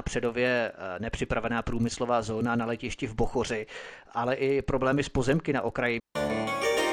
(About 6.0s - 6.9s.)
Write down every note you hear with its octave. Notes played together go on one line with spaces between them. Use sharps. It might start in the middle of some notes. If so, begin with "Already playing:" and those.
D2 D4
A2
C#4
G4 A#4 D5
C4 D#4 F4 C5 G5 A#5